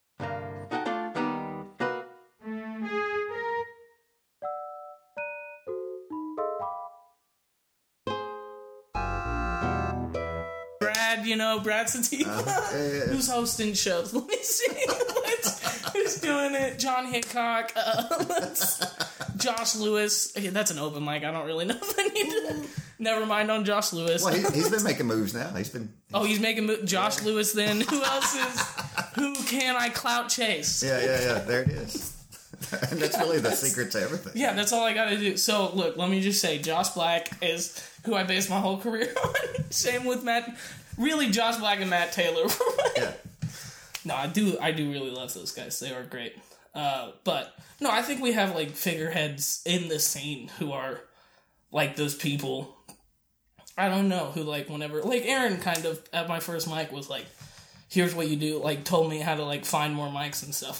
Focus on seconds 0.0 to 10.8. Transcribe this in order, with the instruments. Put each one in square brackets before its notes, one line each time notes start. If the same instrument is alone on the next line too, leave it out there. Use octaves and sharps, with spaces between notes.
[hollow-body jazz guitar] C2 G2 D3 A#3
D#4 F#4 A4 B4 F#5 G5
A3 D4 F4 A4 D5
D#2 D#3 G3 B3 D#4 G4
A#3 F#4 B4 D#5
[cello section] A3
G#4
A#4
[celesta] D5 F#5 E6
D5 A#5 F#6 D#7
F#4 A4 C5
D#4 B5
G#4 A4 D#5 F5 C6 E6
F5 G5 B5 D6
[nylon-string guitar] G#4 C5
[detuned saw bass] F#1 [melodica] F4 G4 E6 [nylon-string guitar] G#5
[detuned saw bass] A#1
[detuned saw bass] E2 [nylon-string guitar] B2 G3
[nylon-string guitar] B4 D5 [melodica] E5